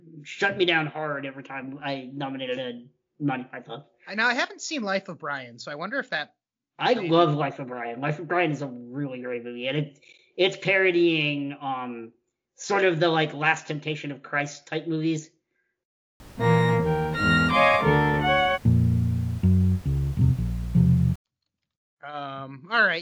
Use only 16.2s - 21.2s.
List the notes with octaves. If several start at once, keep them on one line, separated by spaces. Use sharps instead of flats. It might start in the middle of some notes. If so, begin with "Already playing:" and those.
A#2 E3 A#3 A#6
D#2 A#4 G5
E2 G#2 D#3 F6 A#6
C#5 D#5 F5 G#5 C6 D6
D2 D3 A4 A#4
C#5 F#5
F2 A#2
F#2
C#2
D#1 F2 C3
A#1
E1 A#1 C3 F3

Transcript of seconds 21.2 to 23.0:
Um. All right.